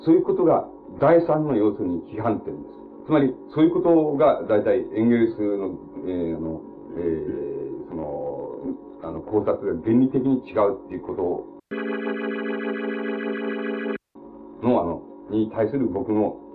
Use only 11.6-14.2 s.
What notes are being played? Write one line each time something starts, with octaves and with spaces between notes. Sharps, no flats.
A3 C#4 G4 G#4 B4